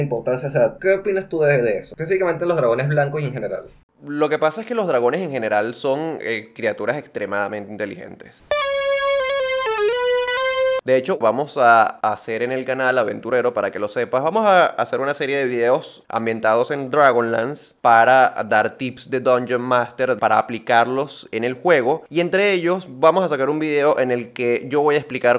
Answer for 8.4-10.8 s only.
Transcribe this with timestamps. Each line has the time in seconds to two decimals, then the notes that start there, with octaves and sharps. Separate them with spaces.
8.51 D5
8.61 C#5
9.20 C5
9.30 C#5
9.40 C5
9.66 A4
9.78 G#4
9.88 A#4
9.92 B4
10.28 B4
10.37 C5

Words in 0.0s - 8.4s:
importancia. Sea, ¿qué opinas tú de, de eso? Específicamente los dragones blancos y en general. Lo que pasa es que los dragones en general son eh, criaturas extremadamente inteligentes.